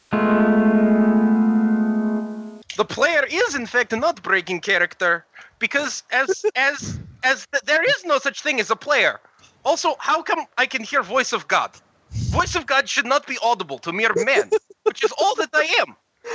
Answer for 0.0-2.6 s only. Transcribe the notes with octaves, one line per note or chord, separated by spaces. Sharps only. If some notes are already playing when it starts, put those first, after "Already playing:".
G#3 A3 B3 F4